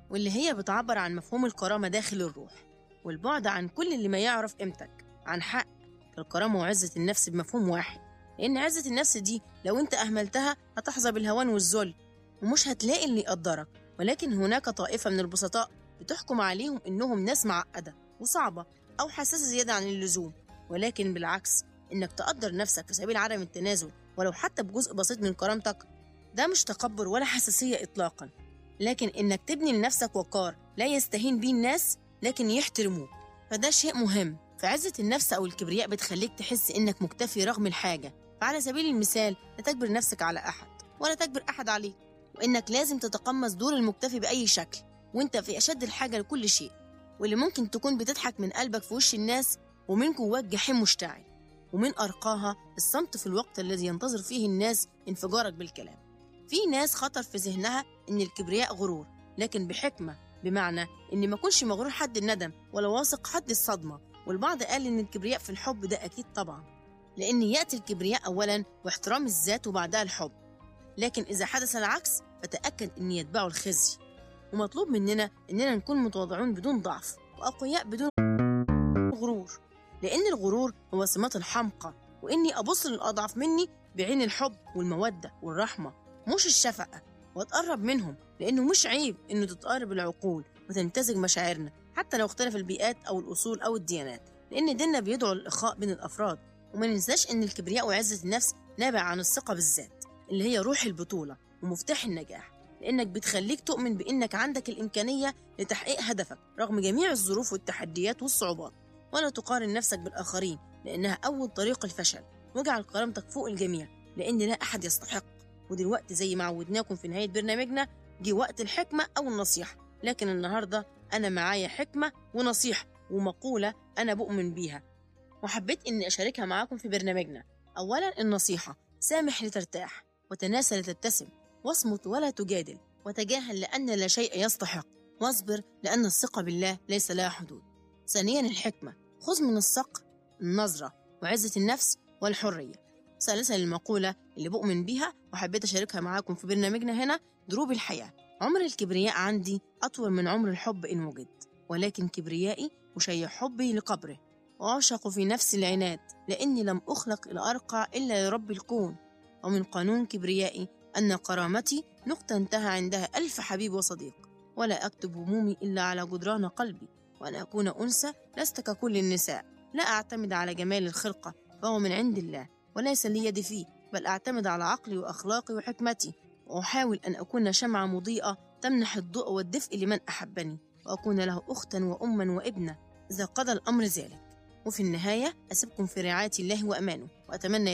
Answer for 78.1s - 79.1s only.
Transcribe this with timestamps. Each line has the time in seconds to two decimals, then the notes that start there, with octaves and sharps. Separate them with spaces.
78.18 A2
78.39 B2
78.68 D2
78.95 G2